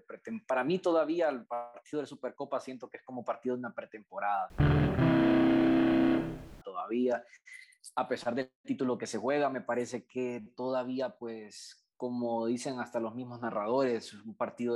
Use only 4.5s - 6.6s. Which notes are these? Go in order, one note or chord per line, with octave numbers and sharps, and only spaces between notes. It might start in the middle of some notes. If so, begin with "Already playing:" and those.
E1 D3
C3 E3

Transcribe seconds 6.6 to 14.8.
todavía a pesar del título que se juega, me parece que todavía, pues, como dicen hasta los mismos narradores, es un partido